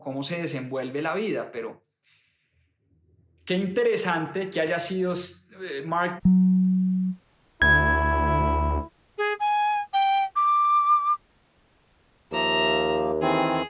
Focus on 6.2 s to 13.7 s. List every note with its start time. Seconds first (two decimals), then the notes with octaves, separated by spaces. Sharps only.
6.25 F#3
7.62 D2 E4 G#6
9.18 G#4
9.40 G#5
9.93 G5
10.36 D6
12.32 D#2 F3 A#3 E5 A#5
13.22 D#3 E3 C4 G#4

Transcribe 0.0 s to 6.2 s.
cómo se desenvuelve la vida, pero qué interesante que haya sido eh, Mark